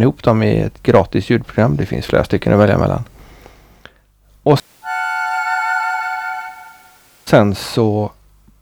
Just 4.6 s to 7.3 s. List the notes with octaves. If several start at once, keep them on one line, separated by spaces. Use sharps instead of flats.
F#5 A5 F6 F#6